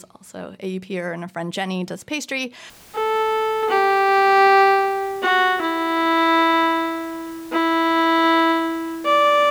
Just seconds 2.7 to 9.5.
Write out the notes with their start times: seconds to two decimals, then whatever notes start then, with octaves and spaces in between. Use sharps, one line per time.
2.95 A4
3.70 G4
5.23 F#4
5.61 E4
7.52 E4
9.05 D5